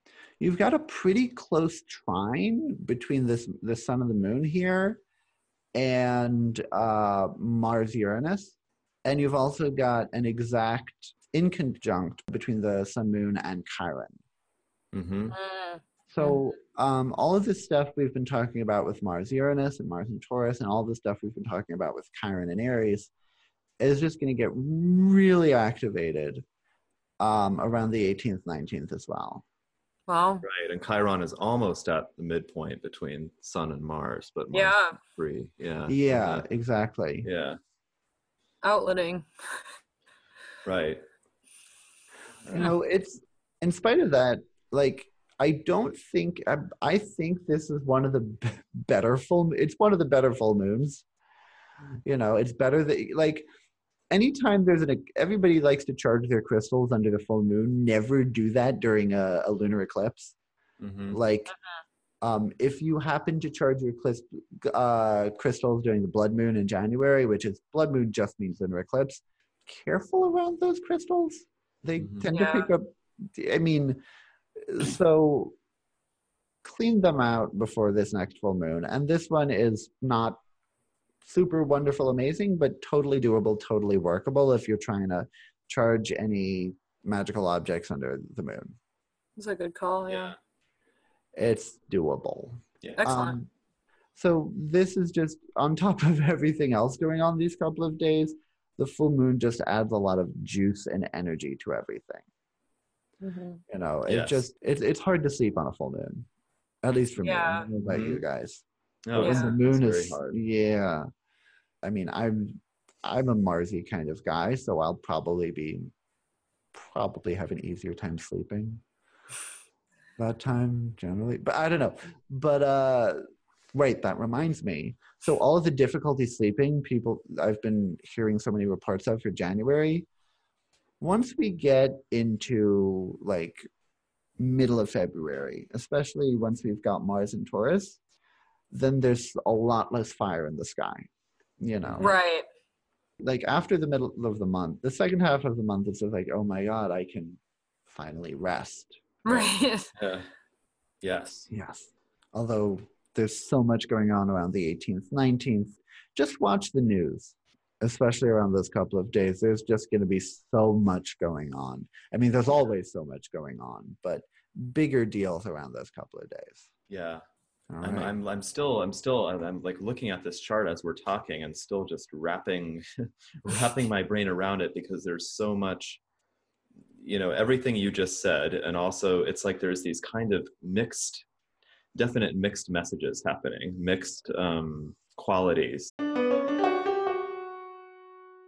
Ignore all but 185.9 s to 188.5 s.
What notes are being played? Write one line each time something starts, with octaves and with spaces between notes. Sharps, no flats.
D4
B3
C#4
D4
G4
F#4
G4
F#4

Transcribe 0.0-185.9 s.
you've got a pretty close trine between this the sun and the moon here, and uh, Mars Uranus, and you've also got an exact inconjunct between the sun moon and Chiron. Mm-hmm. Mm. So um, all of this stuff we've been talking about with Mars Uranus and Mars and Taurus, and all the stuff we've been talking about with Chiron and Aries, is just going to get really activated um, around the 18th, 19th as well. Well, Right. And Chiron is almost at the midpoint between Sun and Mars, but Mars yeah. is free. Yeah. Yeah, exactly. Yeah. Outletting. Right. You know, it's in spite of that, like I don't think I, I think this is one of the b- better full. It's one of the better full moons. You know, it's better that like anytime there's an everybody likes to charge their crystals under the full moon. Never do that during a, a lunar eclipse. Mm-hmm. Like, um, if you happen to charge your clis- uh, crystals during the blood moon in January, which is blood moon just means lunar eclipse, careful around those crystals. They Mhm. tend Yeah. to pick up. I mean, so clean them out before this next full moon. And this one is not super wonderful, amazing, but totally doable, totally workable if you're trying to charge any magical objects under the moon. That's a good call. Yeah. It's doable. Yeah. Excellent. Um, so this is just on top of everything else going on these couple of days. The full moon just adds a lot of juice and energy to everything. Mhm. You know, it Yes. just it's it's hard to sleep on a full moon, at least for Yeah. me. I don't know about you guys. When it's, the moon is hard. yeah. I mean, I'm I'm a Marsy kind of guy, so I'll probably be probably have an easier time sleeping that time generally. But I don't know. But uh wait, that reminds me. So all of the difficulty sleeping people I've been hearing so many reports of for January. Once we get into like middle of February, especially once we've got Mars and Taurus, then there's a lot less fire in the sky. You know, Right. like after the middle of the month, the second half of the month, it's just like, oh my god, I can finally rest. Right. Yeah. Yes. Yes. Although there's so much going on around the 18th, 19th, just watch the news, especially around those couple of days. There's just going to be so much going on. I mean, there's always so much going on, but bigger deals around those couple of days. Yeah. I'm. I'm, I'm still, I'm still, I'm, I'm like looking at this chart as we're talking and still just wrapping, wrapping my brain around it because there's so much, you know, everything you just said. And also it's like there's these kind of mixed, definite mixed messages happening, mixed um, qualities.